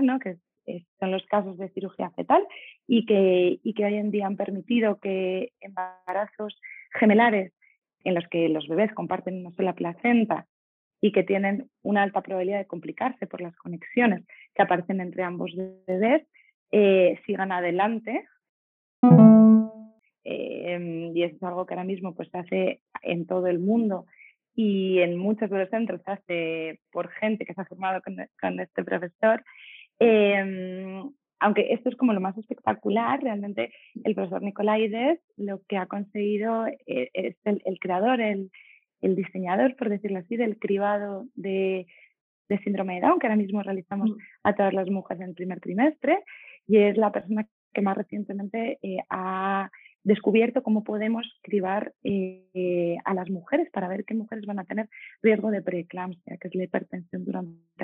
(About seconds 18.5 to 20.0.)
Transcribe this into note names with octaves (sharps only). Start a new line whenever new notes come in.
B3
E3
A3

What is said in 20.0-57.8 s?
Eh, y eso es algo que ahora mismo pues, se hace en todo el mundo y en muchos de los centros se hace por gente que se ha formado con, este profesor. Eh, aunque esto es como lo más espectacular, realmente el profesor Nicolaides lo que ha conseguido es el, el creador, el, el diseñador, por decirlo así, del cribado de, de síndrome de Down, que ahora mismo realizamos mm. a todas las mujeres en el primer trimestre, y es la persona que más recientemente eh, ha descubierto cómo podemos cribar eh, a las mujeres para ver qué mujeres van a tener riesgo de preeclampsia, que es la hipertensión durante